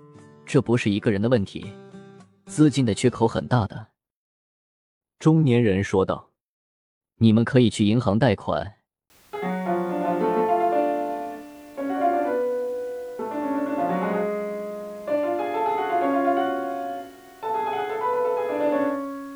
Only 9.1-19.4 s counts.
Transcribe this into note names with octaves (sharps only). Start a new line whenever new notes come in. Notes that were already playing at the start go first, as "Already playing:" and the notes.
G#4
F#3 F#4
F3 F4
D4
D4
F3 F4
A3 A4
A3 A4
F4 F5
F4 F5
D4 D5
C#4 C#5
F#4 F#5
D5
F4 F5
D4 D5
B3 B4
A3 A4
D4
C#4
D4
D4
F3 F4
F#3 F#4
G#3 G#4
G#3 G#4
D4 D5
F4 F5
G#4 G#5
A4 A5
G#4 G#5
F#4 F#5
F4 F5
C#4 C#5
F4 F5
F4 F5
F#4 F#5
A4 A5
G#4 G#5
G#4 G#5
F#5
G#4 G#5
A4 A5
B4 B5
B4 B5
A4 A5
G#4 G#5
D4 D5
D4 D5
C#4 C#5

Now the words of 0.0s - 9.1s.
这不是一个人的问题，资金的缺口很大的。中年人说道。你们可以去银行贷款。